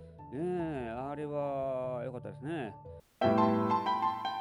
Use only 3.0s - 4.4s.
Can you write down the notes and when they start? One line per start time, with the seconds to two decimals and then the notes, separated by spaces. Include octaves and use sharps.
3.21 A2 G3 B3 E5 G5
3.38 A5 C6
3.70 A5 C6
3.86 G5 B5
4.02 A5 C6
4.25 G5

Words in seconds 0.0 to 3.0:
ねえ、あれは良かったですね。